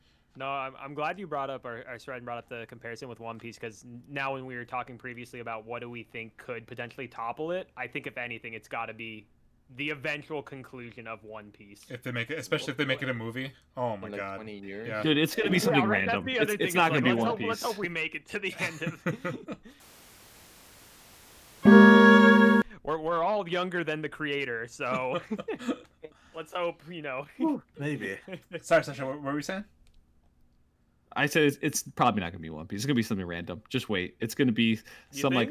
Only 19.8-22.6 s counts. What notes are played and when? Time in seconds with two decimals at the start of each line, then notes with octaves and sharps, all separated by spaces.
21.65 G#3 A#3 G4 A#4 C#5